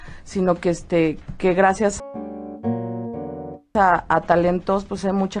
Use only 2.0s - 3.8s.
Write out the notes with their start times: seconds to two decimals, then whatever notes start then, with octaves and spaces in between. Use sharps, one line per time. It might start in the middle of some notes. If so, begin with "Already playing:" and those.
Already playing: C#4
2.14 D2 D3 G3
2.63 A#2 F#3 A#3
3.13 E2 D3 F#3